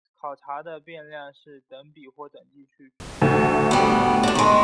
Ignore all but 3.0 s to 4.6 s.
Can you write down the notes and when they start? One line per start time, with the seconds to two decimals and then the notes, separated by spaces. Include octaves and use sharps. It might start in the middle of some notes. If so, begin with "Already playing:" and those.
3.22 D2 A2
3.71 G3 B3
4.23 D3 D4
4.35 D#3 G#3